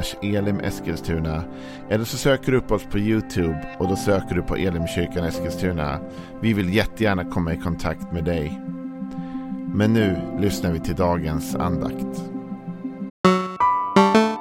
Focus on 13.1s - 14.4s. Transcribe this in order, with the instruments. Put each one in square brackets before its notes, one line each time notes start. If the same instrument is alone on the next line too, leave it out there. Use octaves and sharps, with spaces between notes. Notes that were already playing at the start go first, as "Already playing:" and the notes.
[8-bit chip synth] F#3 [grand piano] C#6 E6
[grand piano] B5 D6
[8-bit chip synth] G3 [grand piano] A5 C#6
[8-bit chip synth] A3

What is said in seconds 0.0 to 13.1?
elimeskilstuna. Eller så söker du upp oss på YouTube och då söker du på Elimkyrkan Eskilstuna. Vi vill jättegärna komma i kontakt med dig. Men nu lyssnar vi till dagens andakt.